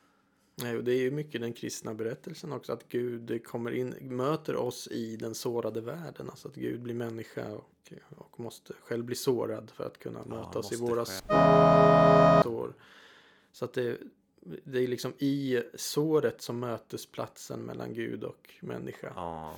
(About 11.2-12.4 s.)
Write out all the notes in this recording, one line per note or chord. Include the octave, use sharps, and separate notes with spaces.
E2 C#3 E3 G#3 D#5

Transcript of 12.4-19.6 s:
sår. Så att det, det är liksom i såret som mötesplatsen mellan Gud och människa ja.